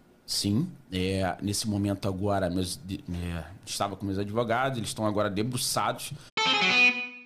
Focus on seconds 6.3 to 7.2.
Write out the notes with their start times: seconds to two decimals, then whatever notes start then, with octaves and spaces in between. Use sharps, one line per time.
6.38 A4
6.46 C4
6.53 G#4
6.61 F#3
6.69 B3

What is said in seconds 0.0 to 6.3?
Sim, é, nesse momento agora meus, é, estava com meus advogados, eles estão agora debruçados.